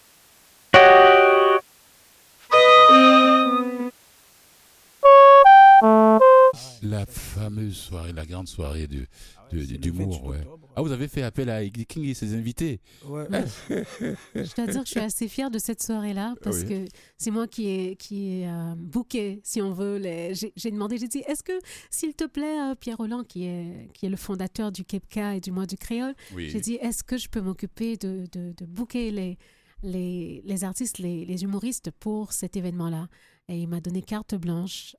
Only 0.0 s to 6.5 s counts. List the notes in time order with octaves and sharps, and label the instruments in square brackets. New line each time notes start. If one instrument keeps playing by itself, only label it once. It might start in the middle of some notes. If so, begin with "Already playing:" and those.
[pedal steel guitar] F#4 G4 D#5 [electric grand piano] C#5 F#5
[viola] B4 [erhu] D#5 [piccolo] D#6
[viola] C4
B3
[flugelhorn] C#5
G5
A3
C5